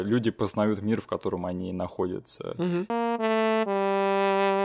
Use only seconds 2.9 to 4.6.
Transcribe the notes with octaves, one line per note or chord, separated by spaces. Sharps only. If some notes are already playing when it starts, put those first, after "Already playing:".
Already playing: A#3
A3
G3